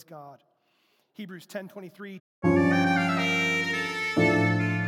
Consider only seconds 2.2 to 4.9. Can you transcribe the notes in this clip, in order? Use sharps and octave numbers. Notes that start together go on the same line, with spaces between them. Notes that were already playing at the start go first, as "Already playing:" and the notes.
G2 F3 C#4 F4 C#5
D5
G5
G5
F5
E5
A#4
A#4
A4
A2 F3 A3 D4
F4